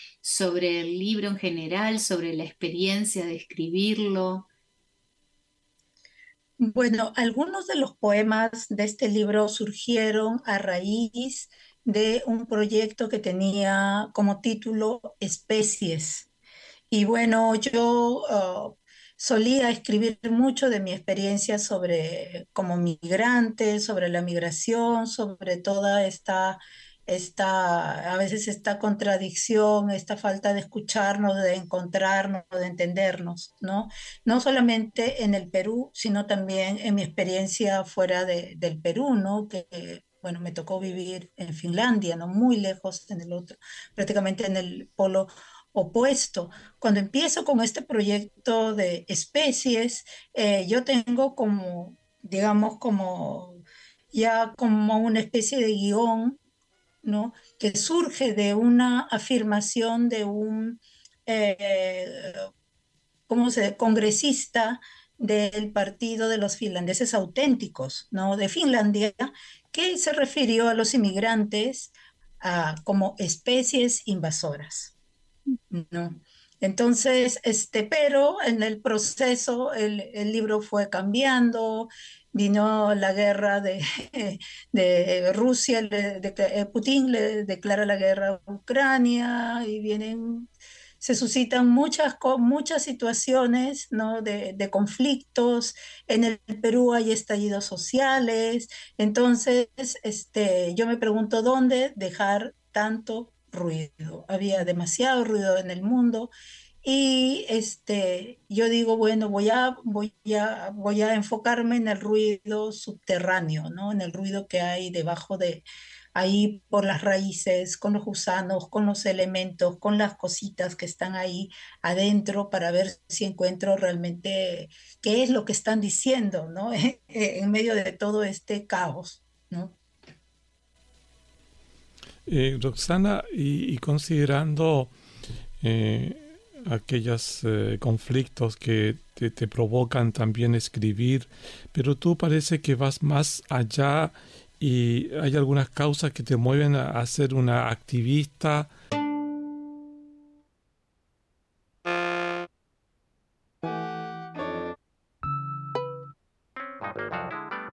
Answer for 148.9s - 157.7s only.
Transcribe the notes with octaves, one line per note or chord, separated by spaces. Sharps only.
D4
F3
E3 A3 G4 F#5 G#5
F2 D4 D#4 C#5
C#3 E3 E6
B4
C4 C#4
G2 A#2 G#3 D#4
G#1 A#3
C2 F2 F3 F#3 F#4 F5
D3 G#3 E4
G3 A3 B3 D4 D5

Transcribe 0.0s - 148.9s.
sobre el libro en general, sobre la experiencia de escribirlo. Bueno, algunos de los poemas de este libro surgieron a raíz de un proyecto que tenía como título Especies. Y bueno, yo uh, solía escribir mucho de mi experiencia sobre como migrante, sobre la migración, sobre toda esta, esta, a veces esta contradicción, esta falta de escucharnos, de encontrarnos, de entendernos, ¿no? No solamente en el Perú, sino también en mi experiencia fuera del Perú, ¿no? Que, bueno, me tocó vivir en Finlandia, ¿no? Muy lejos en el otro, prácticamente en el polo opuesto. Cuando empiezo con este proyecto de especies, eh, yo tengo como, digamos, como ya como una especie de guion, ¿no? Que surge de una afirmación de un, eh, ¿cómo se congresista del Partido de los Finlandeses Auténticos, ¿no? De Finlandia, que se refirió a los inmigrantes como especies invasoras. ¿No? Entonces, este, pero en el proceso el, libro fue cambiando, vino la guerra de, de Rusia, de, Putin le declara la guerra a Ucrania y vienen, se suscitan muchas, muchas situaciones ¿no? de, de conflictos, en el Perú hay estallidos sociales, entonces este, yo me pregunto dónde dejar tanto ruido, había demasiado ruido en el mundo y este, yo digo, bueno, voy a, voy, a, voy a enfocarme en el ruido subterráneo, ¿no? en el ruido que hay debajo de, ahí por las raíces, con los gusanos, con los elementos, con las cositas que están ahí adentro para ver si encuentro realmente qué es lo que están diciendo, ¿no? en medio de todo este caos, ¿no? Eh, Roxana, y, considerando eh, aquellos eh, conflictos que te, provocan también escribir, pero tú parece que vas más allá y hay algunas causas que te mueven a, ser una activista